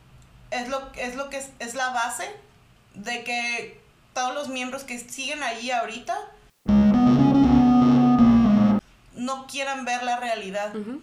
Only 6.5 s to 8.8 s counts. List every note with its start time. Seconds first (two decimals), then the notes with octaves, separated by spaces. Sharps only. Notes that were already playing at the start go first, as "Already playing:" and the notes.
6.68 C#2 G#3
6.94 B3
7.06 C#3
7.19 C#4
7.34 C#4
7.43 C#2 B3
7.81 C#3
8.19 B1 A#3
8.44 G#3
8.56 A#2